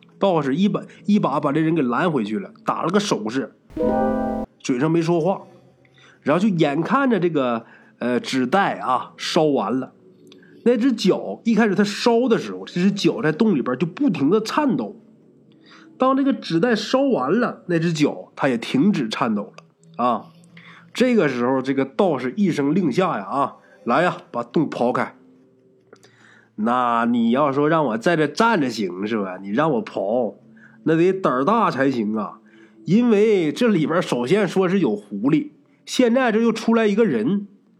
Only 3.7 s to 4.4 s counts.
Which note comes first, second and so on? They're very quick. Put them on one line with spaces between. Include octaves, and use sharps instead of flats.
D#4 B4 A3 C4 G4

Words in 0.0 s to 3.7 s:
道士一把一把把这人给拦回去了，打了个手势，